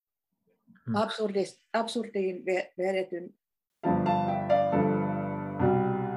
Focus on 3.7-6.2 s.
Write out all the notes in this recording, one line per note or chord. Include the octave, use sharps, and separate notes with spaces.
G1 G2 F3 F5 A5
F5 A5
E5 G5
D5 F5
G1 G2 F3 A4
C2 B2 G3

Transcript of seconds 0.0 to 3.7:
hmm. absurdis, absurdiin vedetyn